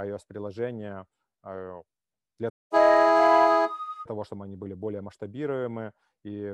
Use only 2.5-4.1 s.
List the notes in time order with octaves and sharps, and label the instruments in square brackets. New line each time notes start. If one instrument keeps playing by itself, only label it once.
[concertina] E4 G#4 [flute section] D#5
[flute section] F5 B5
D#6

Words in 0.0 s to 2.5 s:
iOS-приложения для